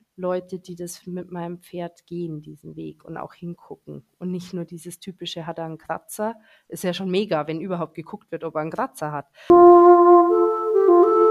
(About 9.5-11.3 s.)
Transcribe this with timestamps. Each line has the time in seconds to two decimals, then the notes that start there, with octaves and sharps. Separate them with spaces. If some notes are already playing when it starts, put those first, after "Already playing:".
Already playing: F4
10.29 A4
10.73 G4
10.88 F4
11.03 A4